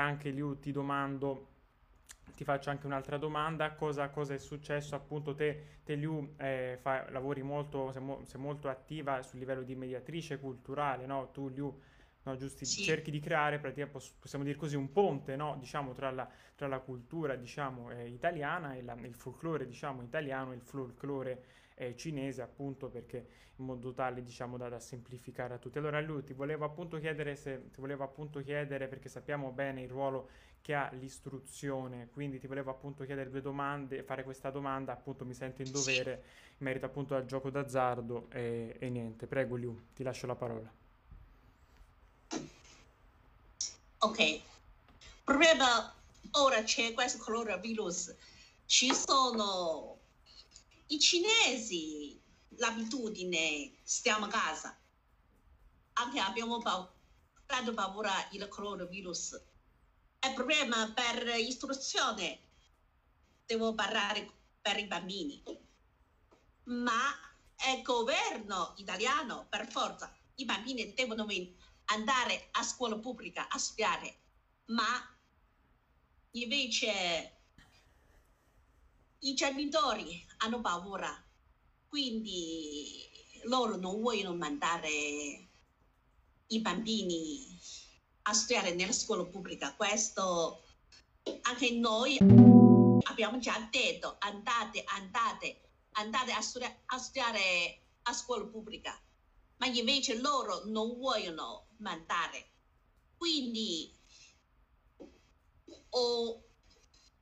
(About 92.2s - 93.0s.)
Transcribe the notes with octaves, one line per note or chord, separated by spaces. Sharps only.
G3
A#2
B3
G3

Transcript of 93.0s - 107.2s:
abbiamo già detto, andate, andate, andate a studiare a, studiare a scuola pubblica, ma invece loro non vogliono mandare. Quindi ho